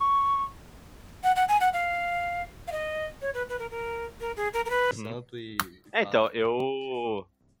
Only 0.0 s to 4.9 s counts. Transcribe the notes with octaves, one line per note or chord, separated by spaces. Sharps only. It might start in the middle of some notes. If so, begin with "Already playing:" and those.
Already playing: C#6
F#5
F#5
G#5
F#5
F5
F5
D#5
C#5
B4
B4
A#4
A#4
A#4
G#4
A#4
A#4
B4